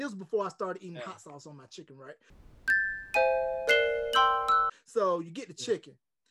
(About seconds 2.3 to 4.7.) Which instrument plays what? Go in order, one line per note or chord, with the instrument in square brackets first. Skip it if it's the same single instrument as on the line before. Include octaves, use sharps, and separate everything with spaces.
[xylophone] G6 A6
C5 E5 G#5 D#7
A#4 D5 F#6 C7 E7 G7
G5 C6 E6 G6 F#7
E6 F#6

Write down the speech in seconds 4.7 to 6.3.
So you get the yeah. chicken